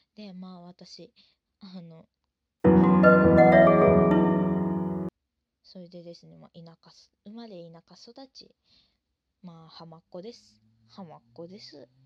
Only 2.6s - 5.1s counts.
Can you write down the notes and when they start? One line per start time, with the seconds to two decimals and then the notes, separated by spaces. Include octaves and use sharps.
2.64 F#2 E3 B3 E4
2.84 F#4
3.03 B4 D#5
3.23 F#2 E3 B3
3.37 D#5 F#5
3.52 C#5 E5
3.67 G#4
3.81 F#2 E3 B3 G#4
4.11 E4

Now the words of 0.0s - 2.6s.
で、まあ、私、あの、